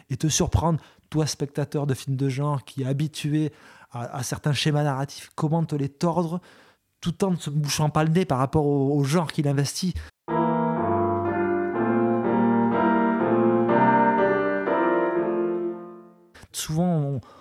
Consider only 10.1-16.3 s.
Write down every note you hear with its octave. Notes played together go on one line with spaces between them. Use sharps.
E3 A#3 E4
G2 F3 A3
G3 D4 F4
A#2 A3 C4 F4 C5
A#2 G3 A#3
G3 A#3 E4 A#4
A#2 F3 A3 C4
C3 G3 A#3 D4
G3 D4 G4
F3 C4 E4 A#4 D5
F3 A3